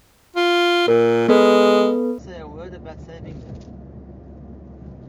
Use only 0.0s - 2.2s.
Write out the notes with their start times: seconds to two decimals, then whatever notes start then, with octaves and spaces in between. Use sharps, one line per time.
0.36 F4
0.88 A#2 A#4
1.28 G#3 B3 A4 B4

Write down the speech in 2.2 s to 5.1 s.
say a word about saving them.